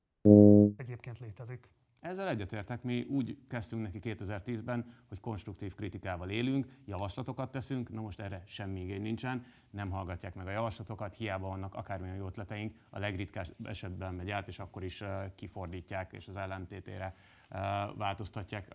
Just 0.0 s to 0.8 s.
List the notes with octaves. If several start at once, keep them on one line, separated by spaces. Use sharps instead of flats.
G#2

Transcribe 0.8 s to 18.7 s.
egyébként létezik. Ezzel egyetértek, mi úgy kezdtünk neki 2010-ben, hogy konstruktív kritikával élünk, javaslatokat teszünk, na most erre semmi igény nincsen, nem hallgatják meg a javaslatokat, hiába vannak akármilyen jó ötleteink, a legritkább esetben megy át, és akkor is kifordítják, és az ellentétére változtatják